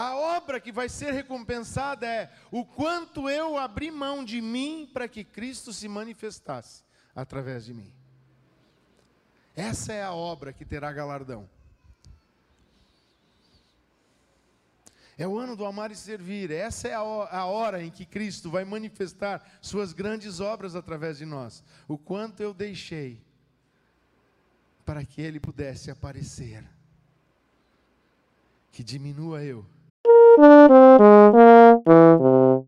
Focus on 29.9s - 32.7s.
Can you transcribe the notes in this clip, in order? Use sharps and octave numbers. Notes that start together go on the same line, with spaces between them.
A#4
D4
C4
G#3
A#3
E3
C3